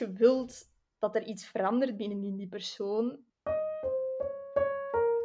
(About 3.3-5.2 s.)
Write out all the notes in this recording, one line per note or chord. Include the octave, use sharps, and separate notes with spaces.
D#5
C5
C#5
C#5
A#4